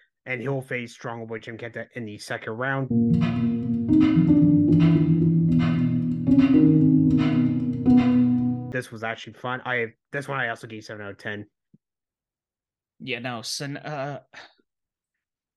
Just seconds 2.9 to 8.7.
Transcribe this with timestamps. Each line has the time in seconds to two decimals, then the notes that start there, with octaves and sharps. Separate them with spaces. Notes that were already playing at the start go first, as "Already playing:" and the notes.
Already playing: A#2
3.10 F3
3.36 A#2
3.62 A#2
3.88 C3 D#4
4.16 F3
4.28 D4
4.41 F3
4.68 E3
4.95 E3
5.21 E3
5.48 B2
5.74 B2
6.00 B2
6.27 C3 C#4
6.54 D#3
6.80 C3
7.07 B2
7.33 B2
7.59 B2
7.86 B2 B3
8.12 B2
8.38 B2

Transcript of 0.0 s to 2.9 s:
and he'll face Strong Boy Jim Kenta in the second round.